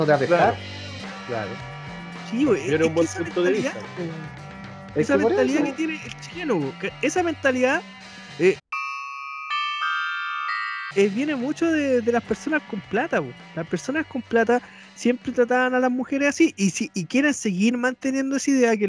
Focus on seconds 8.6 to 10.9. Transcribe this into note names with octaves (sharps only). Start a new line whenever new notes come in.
C#6 D#6 D7 E7
D6 A6 C#7 E7 G7
D6 D#6 F6 G6
D#6 A#6 B6